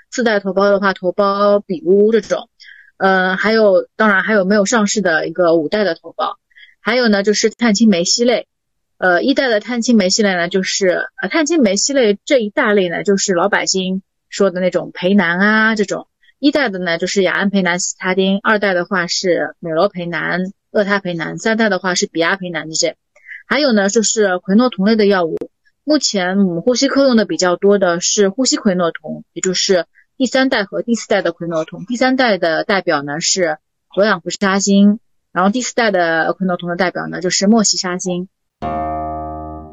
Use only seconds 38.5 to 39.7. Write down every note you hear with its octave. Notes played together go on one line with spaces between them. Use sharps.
D#2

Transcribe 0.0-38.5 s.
四代头孢的话，头孢比乌这种。呃，还有，当然还有没有上市的一个五代的头孢，还有呢就是碳青霉烯类，呃，一代的碳青霉烯类呢就是呃碳青霉烯类这一大类呢就是老百姓说的那种培南啊这种，一代的呢就是雅安培南、西他汀，二代的话是美罗培南、厄他培南，三代的话是比亚培南这些。还有呢就是喹诺酮类的药物，目前我们呼吸科用的比较多的是呼吸喹诺酮，也就是第三代和第四代的喹诺酮。第三代的代表呢是左氧氟沙星，然后第四代的喹诺酮的代表呢就是莫西沙星。